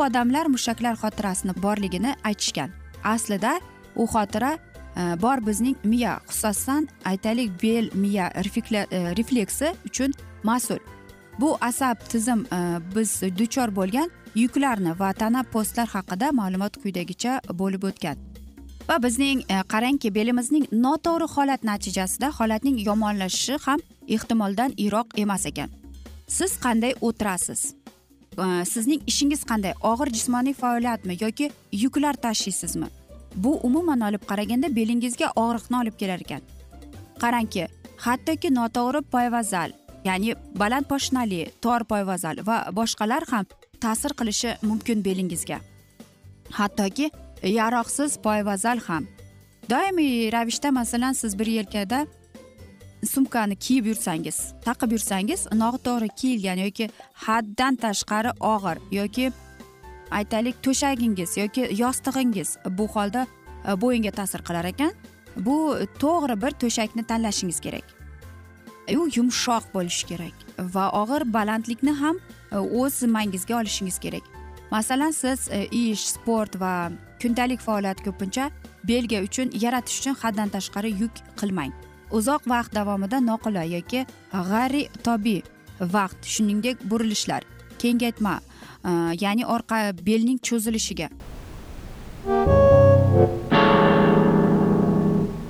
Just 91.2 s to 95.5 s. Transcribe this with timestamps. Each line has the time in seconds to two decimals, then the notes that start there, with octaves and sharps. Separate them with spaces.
92.26 A#3 G4
92.46 D#2 G#2 C#5
92.70 G2 C3
93.09 A#2 D3 F3
93.52 G2 A#2 E3 G#3 A4 C#5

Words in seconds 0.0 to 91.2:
odamlar mushaklar xotirasini borligini aytishgan. Aslida u xotira e, bor bizning miya xususan aytaylik bel miya refleksi uchun mas'ul. Bu asab tizim biz duchor bo'lgan yuklarni va tana postlar haqida ma'lumot quyidagicha bo'lib o'tgan. Va bizning e, qarangki belimizning noto'g'ri holat natijasida holatning yomonlashishi ham ehtimoldan yiroq emas ekan. Siz qanday o'tirasiz? E, sizning ishingiz qanday? Og'ir jismoniy faoliyatmi yoki yuklar tashlaysizmi bu umuman olib qaraganda belingizga og'riqni olib kelar ekan. Qarangki hattoki noto'g'ri poyvazal ya'ni baland poshnali tor poyvazal va boshqalar ham ta'sir qilishi mumkin belingizga. Hattoki yaroqsiz poyvazal ham. Doimiy ravishda masalan siz bir yelkada sumkani kiyib yursangiz taqib yursangiz noto'g'ri kiyilgan yoki haddan tashqari og'ir yoki aytaylik to'shagingiz yoki yostig'ingiz bu holda e, bo'yinga ta'sir qilar ekan. Bu to'g'ri bir to'shakni tanlashingiz kerak. U yumshoq bo'lishi kerak va og'ir balandlikni ham e, o'z zimmangizga olishingiz kerak. Masalan siz e, ish sport va kundalik faoliyat ko'pincha belga uchun yaratish uchun haddan tashqari yuk qilmang. Uzoq vaqt davomida noqulay yoki g'arri tobiiy vaqt shuningdek burilishlar kengaytma e, ya'ni orqa belning cho'zilishiga.